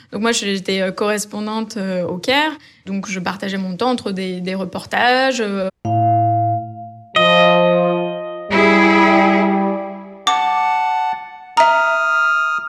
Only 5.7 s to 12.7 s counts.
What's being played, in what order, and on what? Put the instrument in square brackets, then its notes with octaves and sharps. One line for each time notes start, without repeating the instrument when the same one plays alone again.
[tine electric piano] A2 [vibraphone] F5
[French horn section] F3 [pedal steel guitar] D#5
[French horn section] G3 [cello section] E4 G#4
[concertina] F#5 A5 [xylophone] D6
[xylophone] E5 A#5 [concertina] D#6 F6